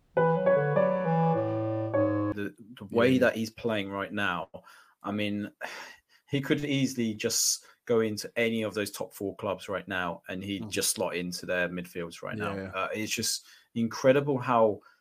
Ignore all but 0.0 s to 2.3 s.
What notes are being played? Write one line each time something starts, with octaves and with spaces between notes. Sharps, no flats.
E3 B4
F#3
C#5
D3
F#3 D5
E3
A2
G#2 C#5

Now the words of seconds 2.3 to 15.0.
the, the way Yeah. that he's playing right now, I mean, he could easily just go into any of those top four clubs right now and he'd Mm. just slot into their midfields right now. Yeah, yeah. Uh, it's just incredible how